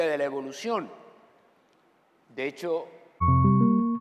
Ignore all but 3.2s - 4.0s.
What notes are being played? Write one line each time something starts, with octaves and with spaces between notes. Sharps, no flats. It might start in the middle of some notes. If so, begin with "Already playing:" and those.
Already playing: F2 C#6
C3
G3
A#3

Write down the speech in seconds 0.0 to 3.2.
de la evolución. De hecho,